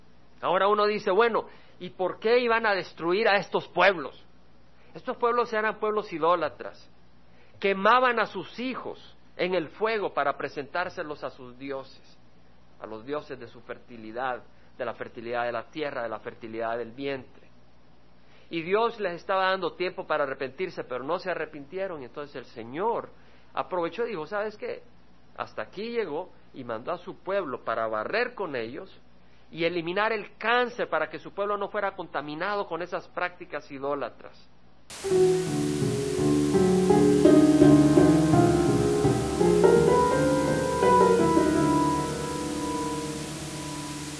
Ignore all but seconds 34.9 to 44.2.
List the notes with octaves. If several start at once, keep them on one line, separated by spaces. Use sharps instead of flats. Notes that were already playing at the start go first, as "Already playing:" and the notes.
G4
E3 F#4
D2
C#3
D2
F#3 G4
D2 G#4
D3 D#4
D2 D#4
E3 D#4
C#2 F4
C#3
C#2 G4
F3 G#4
A#4
D#2
B4
D3 C5
D#2 C5
F#3 B4
A#4
D#2 E4
D#4
D3 E4